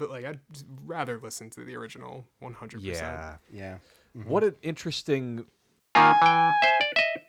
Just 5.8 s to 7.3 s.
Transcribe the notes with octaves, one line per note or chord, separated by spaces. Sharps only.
D#3 A#3 F4 G#5
E3 G5
C5 E5
D5
D#5 E5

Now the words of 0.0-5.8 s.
But like, I'd rather listen to the original 100%. Yeah. Yeah. Mm-hmm. What an interesting.